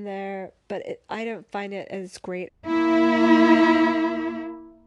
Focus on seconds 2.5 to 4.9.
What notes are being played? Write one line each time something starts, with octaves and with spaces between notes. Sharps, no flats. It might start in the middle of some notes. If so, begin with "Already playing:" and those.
A#3 E4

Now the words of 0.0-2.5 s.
there, but it, I don't find it as great